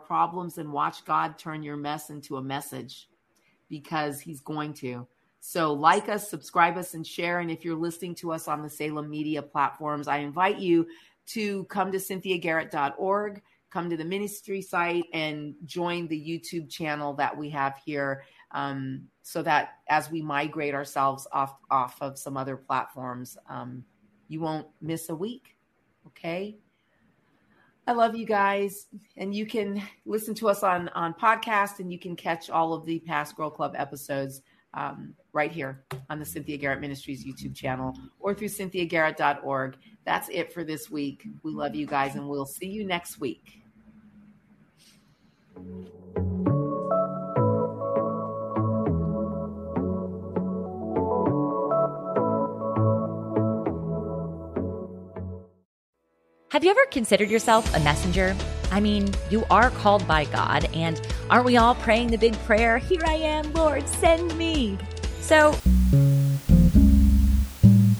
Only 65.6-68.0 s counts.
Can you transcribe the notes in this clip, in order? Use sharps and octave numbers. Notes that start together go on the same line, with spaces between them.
B1
C#3
D#1 D#2 F3
F#1 C2 G#3 C#4
A2 G3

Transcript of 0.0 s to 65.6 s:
problems and watch God turn your mess into a message because he's going to. So like us, subscribe us and share and if you're listening to us on the Salem media platforms, I invite you to come to cynthiagarrett.org, come to the ministry site and join the YouTube channel that we have here um, so that as we migrate ourselves off off of some other platforms, um, you won't miss a week. Okay. I love you guys. And you can listen to us on, on podcast and you can catch all of the past Girl Club episodes um, right here on the Cynthia Garrett Ministries YouTube channel or through cynthiagarrett.org. That's it for this week. We love you guys and we'll see you next week. Have you ever considered yourself a messenger? I mean, you are called by God, and aren't we all praying the big prayer, Here I am, Lord, send me? So